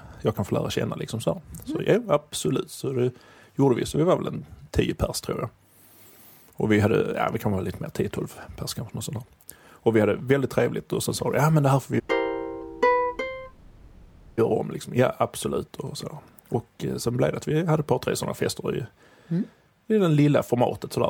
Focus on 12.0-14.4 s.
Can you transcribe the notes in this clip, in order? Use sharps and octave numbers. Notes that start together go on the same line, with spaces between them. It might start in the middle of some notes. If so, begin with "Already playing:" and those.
E4 G4 A#4 C5
B4
C5